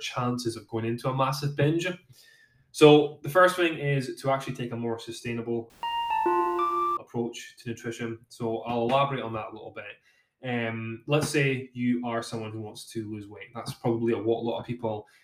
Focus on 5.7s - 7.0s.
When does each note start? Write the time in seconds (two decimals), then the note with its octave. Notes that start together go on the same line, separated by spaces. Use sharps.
5.83 A#5
6.10 A5
6.26 F4
6.59 D6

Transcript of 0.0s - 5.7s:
chances of going into a massive binge. So the first thing is to actually take a more sustainable